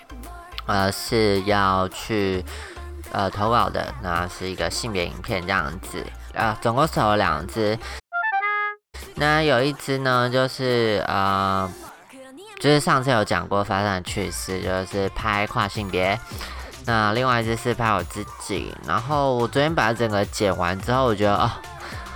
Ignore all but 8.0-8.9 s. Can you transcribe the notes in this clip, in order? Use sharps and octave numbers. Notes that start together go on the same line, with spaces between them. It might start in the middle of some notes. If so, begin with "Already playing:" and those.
F5
A5
G5
G#4